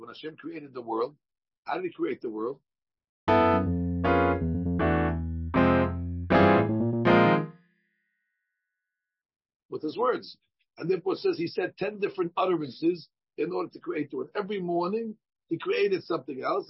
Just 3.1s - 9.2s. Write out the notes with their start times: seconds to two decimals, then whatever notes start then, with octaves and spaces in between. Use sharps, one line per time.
3.28 G2 B3 E4 A4
3.40 F#2
3.53 F#2
3.66 F2
4.04 A#3 C#4 F4 G#4 B4
4.41 E2
4.54 F2
4.66 F2
4.79 E2 E3 A3 D4 F#4
5.54 F2 C3 F3 G#3 C4
6.30 F#2 E3 G3 C4 F4 G#4
6.42 G2
6.55 A2
6.69 A2
6.80 A#2
6.93 A#2
7.05 A#2 F3 G#3 C4 F4 A#4
7.25 D#3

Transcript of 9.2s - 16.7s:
With his words. And therefore it says he said ten different utterances in order to create the world. Every morning, he created something else.